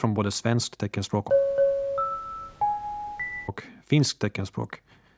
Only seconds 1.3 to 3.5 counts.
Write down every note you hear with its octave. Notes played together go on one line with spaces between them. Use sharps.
C#5
C#5
E6
G#5
B6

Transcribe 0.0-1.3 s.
från både svenskt teckenspråk